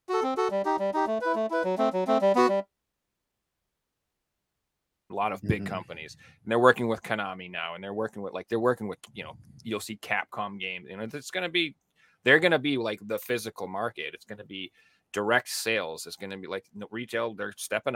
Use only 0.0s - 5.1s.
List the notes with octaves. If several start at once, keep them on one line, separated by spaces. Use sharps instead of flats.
F#4 A4
C4
F#4 A4
G3
D#4 G4
G3
D#4 G4
A3
E4 B4
A3
E4 B4
F#3
A3 C4
F#3
A3 C4
G3
B3 F#4
G3